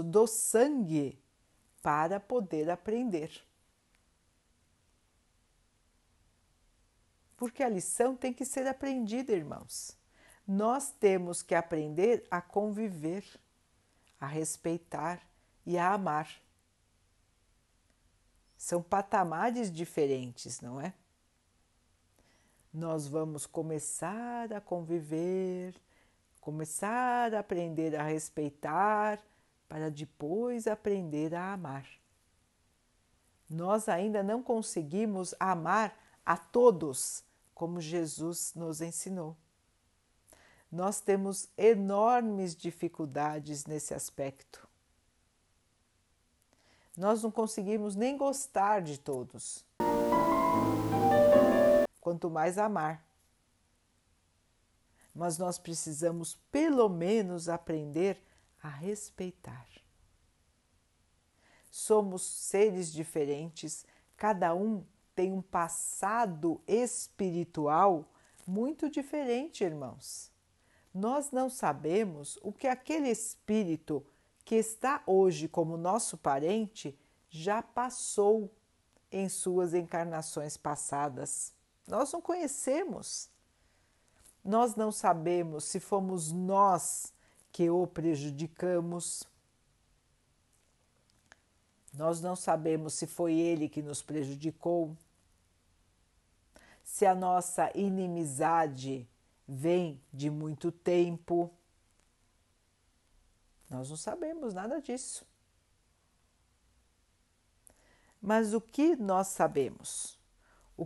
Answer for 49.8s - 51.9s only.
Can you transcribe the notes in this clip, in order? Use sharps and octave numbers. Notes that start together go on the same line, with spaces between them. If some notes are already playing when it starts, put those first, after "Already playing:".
Already playing: F3 A#3 D4 A#5
E3 G#3 C#4 E4 B5
C6
A2 E3 A3 C4 D#4
B2 F#3 A#3 G5
D5
B2 G#3 C4 E4 C#5
D5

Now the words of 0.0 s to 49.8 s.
do sangue, para poder aprender. Porque a lição tem que ser aprendida, irmãos. Nós temos que aprender a conviver, a respeitar e a amar. São patamares diferentes, não é? Nós vamos começar a conviver, começar a aprender a respeitar, para depois aprender a amar. Nós ainda não conseguimos amar a todos como Jesus nos ensinou. Nós temos enormes dificuldades nesse aspecto. Nós não conseguimos nem gostar de todos,